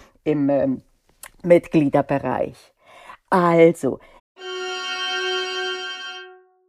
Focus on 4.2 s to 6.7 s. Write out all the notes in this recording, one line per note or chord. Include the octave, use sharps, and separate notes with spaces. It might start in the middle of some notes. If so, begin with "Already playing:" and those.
F#4 F6 G6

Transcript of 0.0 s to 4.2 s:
im ähm, Mitgliederbereich. Also,